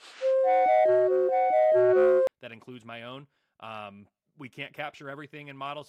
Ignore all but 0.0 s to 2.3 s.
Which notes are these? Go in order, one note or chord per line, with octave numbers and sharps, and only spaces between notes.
C5
F#5
D#5
F#4
C5
F#5
D#5
F#4
C5